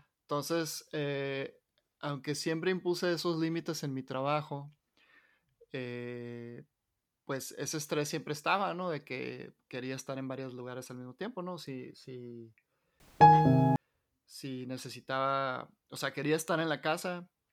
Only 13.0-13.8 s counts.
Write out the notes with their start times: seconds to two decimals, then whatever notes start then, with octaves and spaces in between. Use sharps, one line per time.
13.20 D#3 G#5
13.45 C3